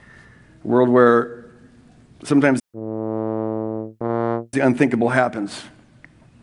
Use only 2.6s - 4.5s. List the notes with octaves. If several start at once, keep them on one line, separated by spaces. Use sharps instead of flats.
A2
A#2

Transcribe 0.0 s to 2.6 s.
A world where sometimes